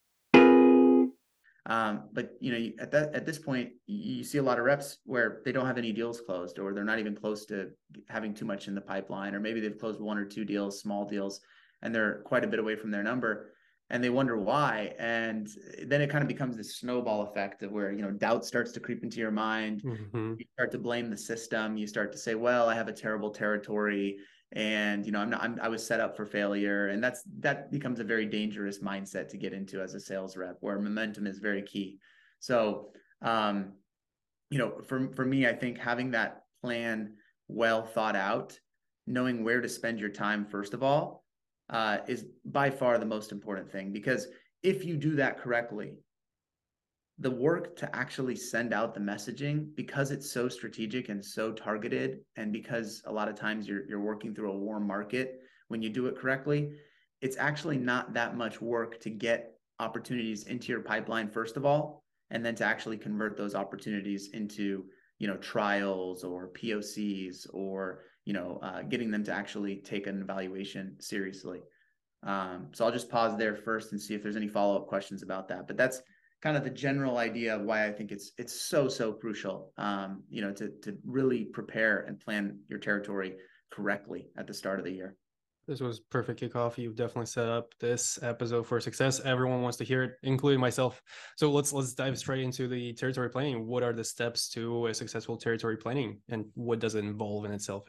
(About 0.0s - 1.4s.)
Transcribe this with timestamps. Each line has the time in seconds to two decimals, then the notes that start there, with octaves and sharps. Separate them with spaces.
0.34 C4 F4 G#4 A#4 B4